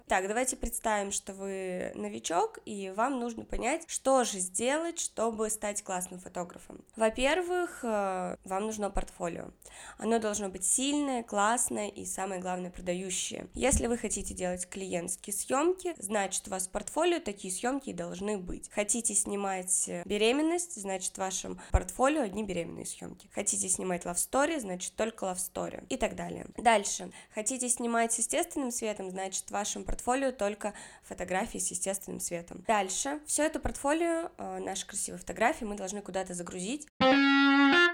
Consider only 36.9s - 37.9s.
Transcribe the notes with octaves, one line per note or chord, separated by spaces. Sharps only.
C4
C#4
F4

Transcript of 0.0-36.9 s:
Так, давайте представим, что вы новичок, и вам нужно понять, что же сделать, чтобы стать классным фотографом. Во-первых, э, вам нужно портфолио. Оно должно быть сильное, классное и, самое главное, продающее. Если вы хотите делать клиентские съемки, значит, у вас в портфолио такие съемки и должны быть. Хотите снимать беременность, значит, в вашем портфолио одни беременные съемки. Хотите снимать love story, значит только love story и так далее. Дальше. Хотите снимать с естественным светом, значит в вашем портфолио только фотографии с естественным светом. Дальше. Все это портфолио, э, наши красивые фотографии мы должны куда-то загрузить.